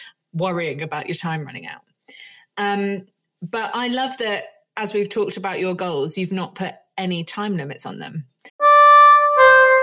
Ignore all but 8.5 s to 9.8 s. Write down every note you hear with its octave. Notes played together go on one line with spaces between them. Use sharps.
D5
C5